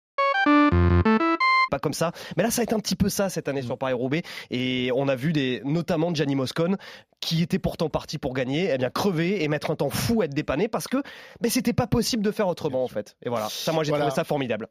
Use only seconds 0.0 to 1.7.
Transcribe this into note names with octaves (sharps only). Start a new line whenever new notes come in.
C#5
G5
D4
F2
F2
A3
E4
C6